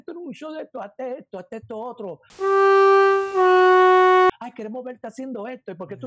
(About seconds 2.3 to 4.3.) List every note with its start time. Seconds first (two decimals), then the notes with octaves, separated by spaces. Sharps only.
2.41 G4
3.34 F#4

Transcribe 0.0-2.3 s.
esto, un show de esto, hazte esto, hazte esto otro,